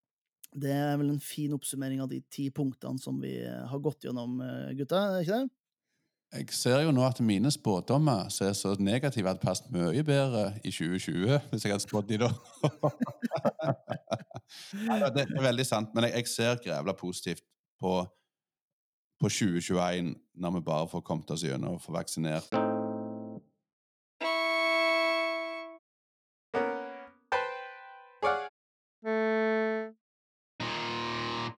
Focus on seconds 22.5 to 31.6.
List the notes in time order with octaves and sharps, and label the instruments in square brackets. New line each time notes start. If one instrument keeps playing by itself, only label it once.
[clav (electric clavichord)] A2 C4 D#4
[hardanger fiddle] E4 C#6
[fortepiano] A#3 B3 C#4 A#4
B4 C5 G5 A5
G#4 C#5 D5 F5 F#5
[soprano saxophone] A3
[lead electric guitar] A#2 D#4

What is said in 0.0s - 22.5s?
Det er vel en fin oppsummering av de ti punktene som vi har gått gjennom, eh, gutta? ikke det? Jeg ser jo nå at mine spådommer som er så negative, hadde passet mye bedre i 2020, hvis jeg hadde spådd de da. det er veldig sant, men jeg ser grevla positivt på, på 2021, når vi bare får kommet oss gjennom og får vaksinert.